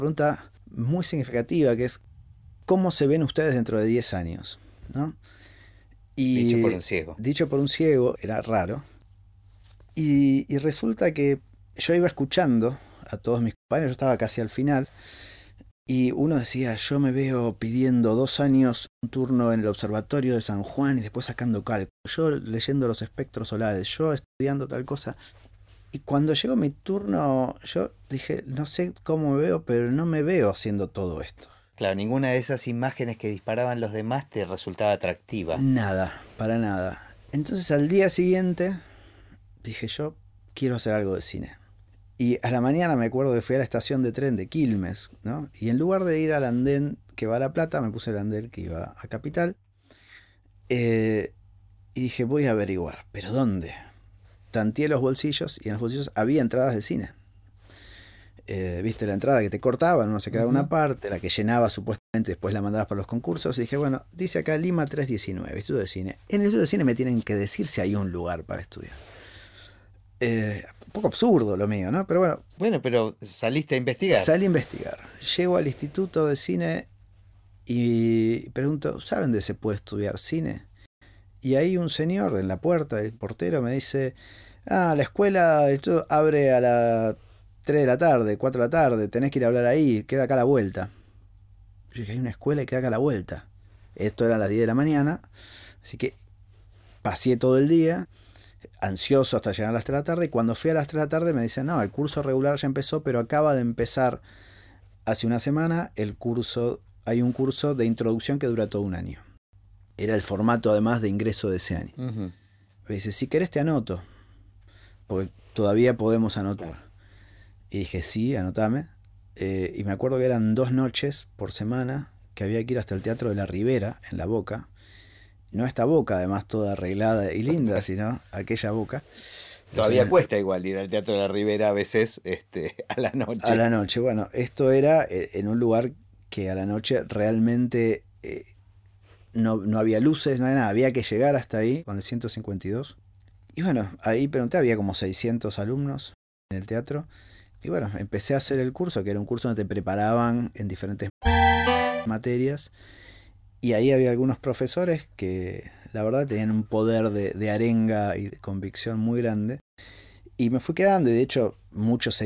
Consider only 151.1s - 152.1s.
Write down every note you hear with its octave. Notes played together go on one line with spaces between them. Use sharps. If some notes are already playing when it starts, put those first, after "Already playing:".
E2 A#3 G5 A5 G6 G#6 B6
B3 D5